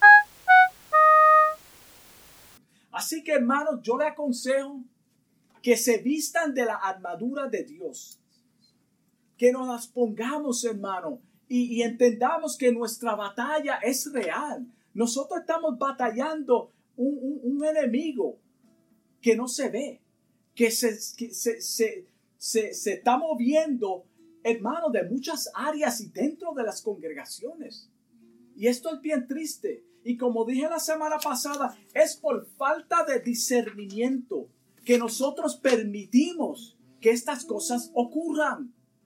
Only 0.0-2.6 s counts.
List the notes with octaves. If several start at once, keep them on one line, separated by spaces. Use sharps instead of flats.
G#5
F#5
D#5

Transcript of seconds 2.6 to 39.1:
Así que hermanos, yo le aconsejo que se vistan de la armadura de Dios. Que nos las pongamos, hermano, y, entendamos que nuestra batalla es real. Nosotros estamos batallando un, enemigo que no se ve, que, se, se, se, se, está moviendo, hermano, de muchas áreas y dentro de las congregaciones. Y esto es bien triste. Y como dije la semana pasada, es por falta de discernimiento que nosotros permitimos que estas cosas ocurran.